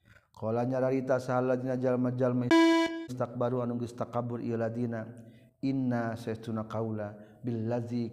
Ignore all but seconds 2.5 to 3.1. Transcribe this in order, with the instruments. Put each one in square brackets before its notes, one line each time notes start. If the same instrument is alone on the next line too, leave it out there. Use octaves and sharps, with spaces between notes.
[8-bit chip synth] E4